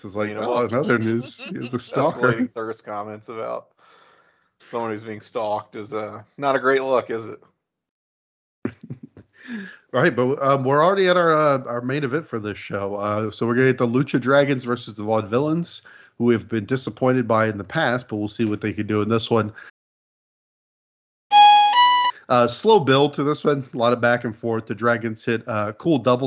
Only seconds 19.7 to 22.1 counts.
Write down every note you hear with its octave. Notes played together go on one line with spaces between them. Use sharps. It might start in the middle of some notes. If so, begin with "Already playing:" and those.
G#5
B5